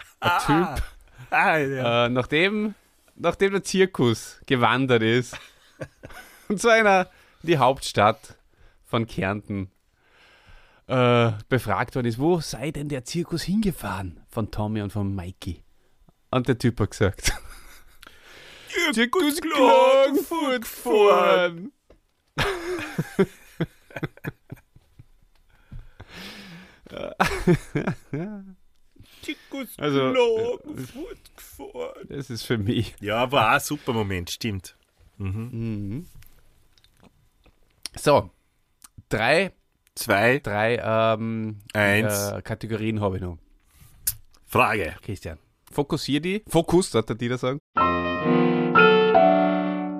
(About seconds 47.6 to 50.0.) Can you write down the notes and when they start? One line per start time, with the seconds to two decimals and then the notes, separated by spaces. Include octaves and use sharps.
47.77 F2 D#5 C6 E6
48.20 D#3 F3 B3
48.75 F#3 A4 E6 F6 D#7
49.14 F#3 D4 E5 F#5